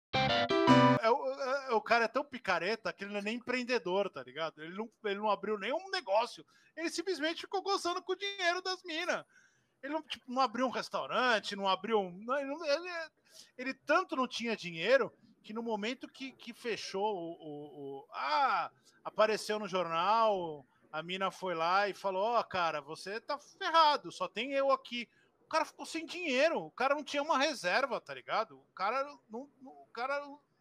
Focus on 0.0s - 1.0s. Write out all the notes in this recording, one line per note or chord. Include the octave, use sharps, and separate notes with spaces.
C#2 C5 G5
B3 D5 F5
E4 G4
C3 B3 D5 B5